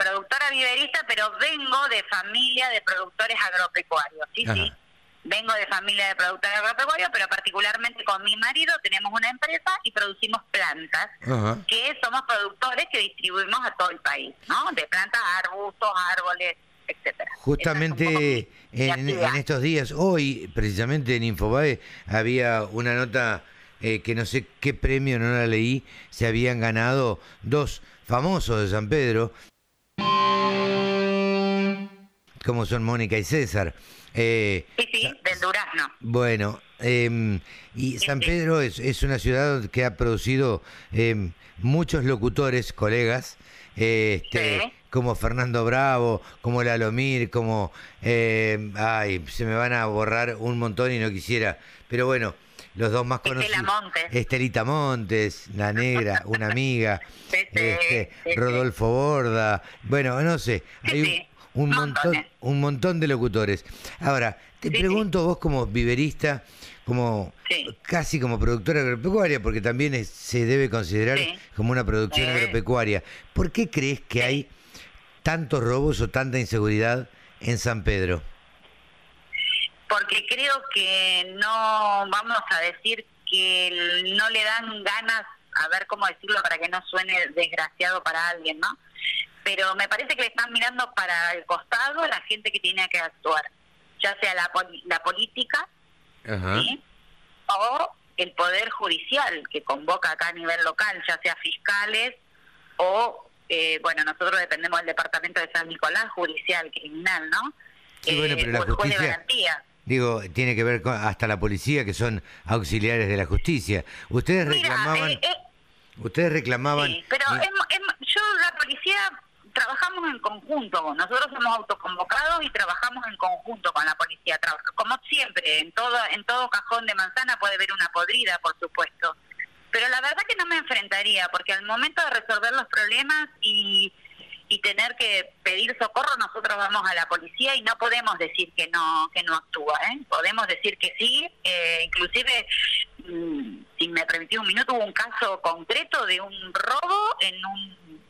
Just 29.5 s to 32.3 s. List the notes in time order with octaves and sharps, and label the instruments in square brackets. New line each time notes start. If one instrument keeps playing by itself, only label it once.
[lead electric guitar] G3 C6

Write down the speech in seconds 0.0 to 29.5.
Productora viverista, pero vengo de familia de productores agropecuarios. Sí, sí. Vengo de familia de productores agropecuarios, pero particularmente con mi marido tenemos una empresa y producimos plantas Ajá. que somos productores que distribuimos a todo el país, ¿no? De plantas, arbustos, árboles, etcétera. Justamente es en, en estos días, hoy precisamente en Infobae había una nota eh, que no sé qué premio, no la leí, se habían ganado dos famosos de San Pedro,